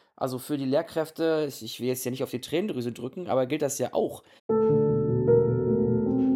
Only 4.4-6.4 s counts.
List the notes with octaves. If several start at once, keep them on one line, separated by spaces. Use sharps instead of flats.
D2 A4
D3
E1
E1
E1 A#4
E1
D2
E1
C4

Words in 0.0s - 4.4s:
Also für die Lehrkräfte, ich will jetzt ja nicht auf die Tränendrüse drücken, aber gilt das ja auch,